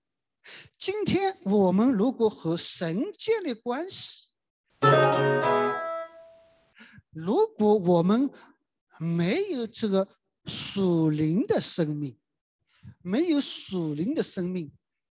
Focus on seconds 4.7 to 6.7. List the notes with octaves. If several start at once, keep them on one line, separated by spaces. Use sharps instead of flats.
C#3 F#3 B3 A4
D#4
C#4
C#3 F#3 B3 D#4
B2 G#3 B3 E4